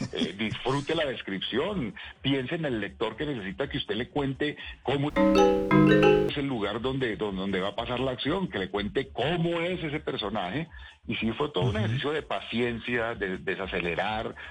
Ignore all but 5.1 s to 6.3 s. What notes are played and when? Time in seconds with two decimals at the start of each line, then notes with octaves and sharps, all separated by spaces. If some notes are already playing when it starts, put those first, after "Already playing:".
5.16 G3 C#4 D#4 C#5
5.35 G4 B4 G#5
5.71 D3 G3 D#4 F#4
5.87 G#4 A4 C5
6.02 F#4 G#4 A4 G#5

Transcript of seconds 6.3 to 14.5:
es el lugar donde, donde, va a pasar la acción, que le cuente cómo es ese personaje. Y sí fue todo un ejercicio de paciencia, de desacelerar,